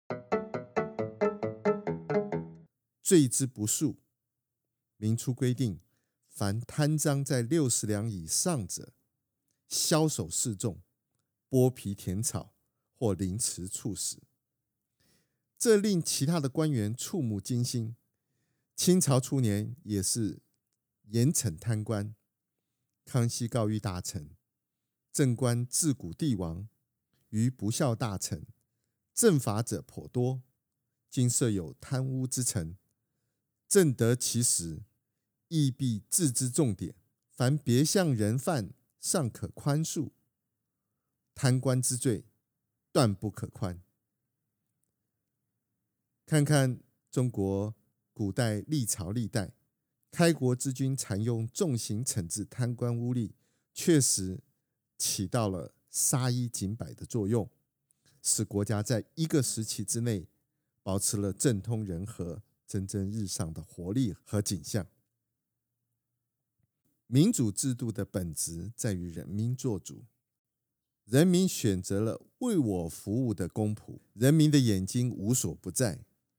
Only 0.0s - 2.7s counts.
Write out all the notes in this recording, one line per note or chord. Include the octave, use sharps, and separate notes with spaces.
B2
A3 D4 F#4 A4
B2
A3 D4 F#4 A4
A2
G#3 D4 A4
A2
G#3 D4 A4
E2
D3 G#3
E2